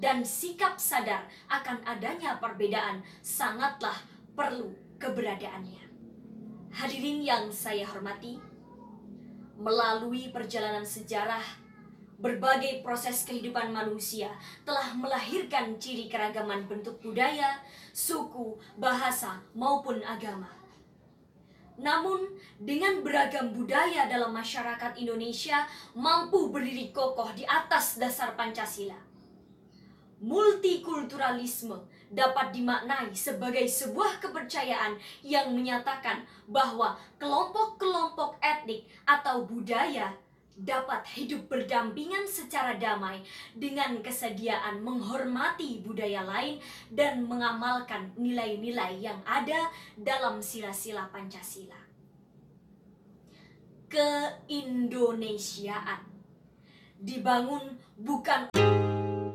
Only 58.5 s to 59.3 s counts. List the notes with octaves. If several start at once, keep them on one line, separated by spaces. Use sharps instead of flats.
G#2 G4 G#4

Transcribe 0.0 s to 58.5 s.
dan sikap sadar akan adanya perbedaan sangatlah perlu keberadaannya. Hadirin yang saya hormati, melalui perjalanan sejarah Berbagai proses kehidupan manusia telah melahirkan ciri keragaman bentuk budaya, suku, bahasa, maupun agama. Namun, dengan beragam budaya dalam masyarakat Indonesia mampu berdiri kokoh di atas dasar Pancasila. Multikulturalisme dapat dimaknai sebagai sebuah kepercayaan yang menyatakan bahwa kelompok-kelompok etnik atau budaya dapat hidup berdampingan secara damai dengan kesediaan menghormati budaya lain dan mengamalkan nilai-nilai yang ada dalam sila-sila Pancasila. Keindonesiaan dibangun bukan